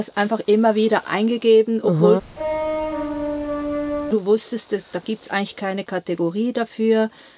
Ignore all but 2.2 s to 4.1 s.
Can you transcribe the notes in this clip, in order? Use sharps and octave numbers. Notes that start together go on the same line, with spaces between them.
D#4
D4
D4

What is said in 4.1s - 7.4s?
du wusstest, dass, da gibt es eigentlich keine Kategorie dafür,